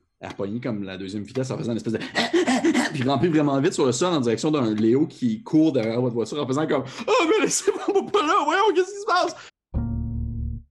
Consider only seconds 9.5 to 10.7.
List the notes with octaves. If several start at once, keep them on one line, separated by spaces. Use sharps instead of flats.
D1 C#2 A2 A#3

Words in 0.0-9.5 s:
à comme la deuxième vitesse en faisant une espèce de. Puis ramper vraiment vite sur le sol en direction d'un Léo qui court derrière votre voiture en faisant comme Oh, mais laissez-moi pas là, voyons, qu'est-ce qui se passe?